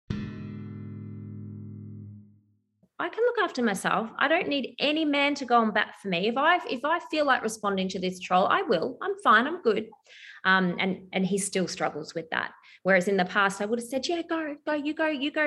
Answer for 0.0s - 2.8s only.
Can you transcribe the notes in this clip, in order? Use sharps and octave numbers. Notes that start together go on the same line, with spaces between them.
G#2 B2 D3